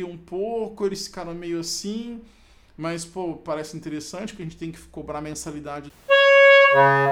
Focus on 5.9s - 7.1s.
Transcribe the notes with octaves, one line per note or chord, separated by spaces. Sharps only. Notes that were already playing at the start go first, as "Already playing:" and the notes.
C#5
C#3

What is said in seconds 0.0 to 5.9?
um pouco, eles ficaram meio assim, mas pô, parece interessante que a gente tem que cobrar mensalidade